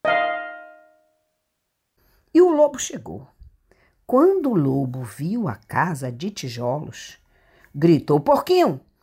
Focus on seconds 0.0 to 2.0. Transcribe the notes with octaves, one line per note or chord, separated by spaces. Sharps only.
D#5 F5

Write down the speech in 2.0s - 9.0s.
E o lobo chegou. Quando o lobo viu a casa de tijolos, gritou: Porquinho,